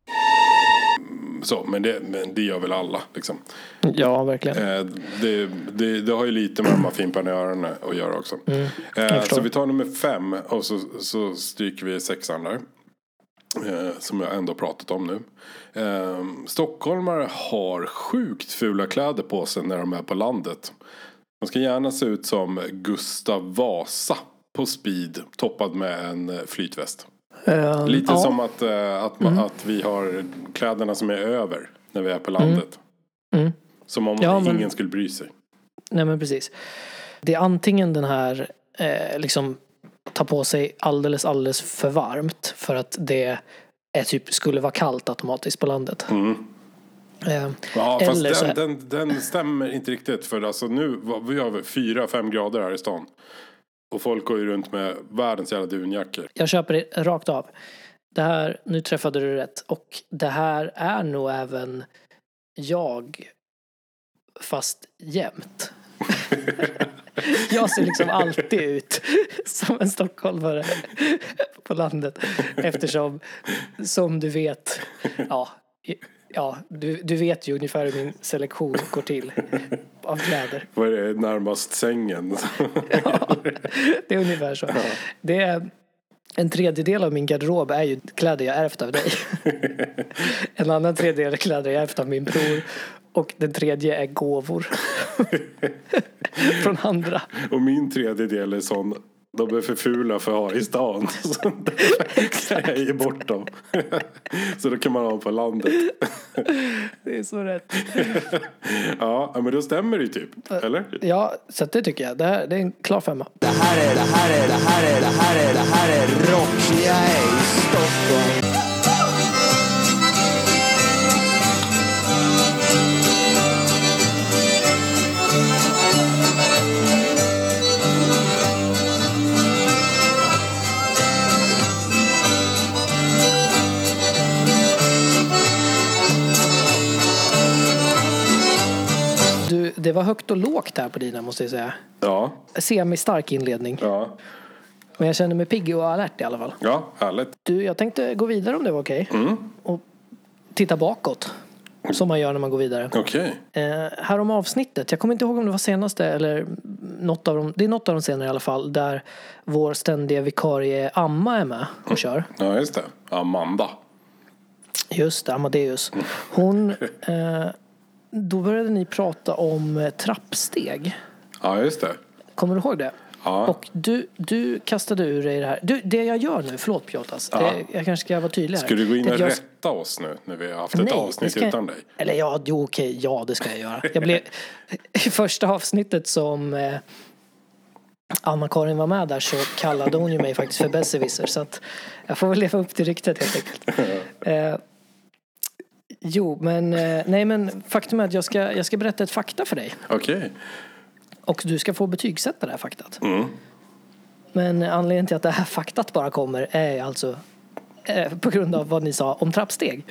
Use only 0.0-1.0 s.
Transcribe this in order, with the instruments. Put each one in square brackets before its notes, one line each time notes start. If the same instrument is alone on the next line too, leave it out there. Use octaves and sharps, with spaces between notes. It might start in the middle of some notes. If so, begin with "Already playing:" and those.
[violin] A5 [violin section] A#5